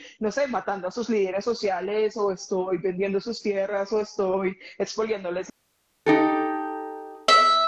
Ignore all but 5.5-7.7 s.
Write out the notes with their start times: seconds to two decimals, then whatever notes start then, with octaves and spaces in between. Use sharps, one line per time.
6.06 D#4 G4 A4
7.28 E5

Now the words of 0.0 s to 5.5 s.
no sé, matando a sus líderes sociales o estoy vendiendo sus tierras o estoy expoliándoles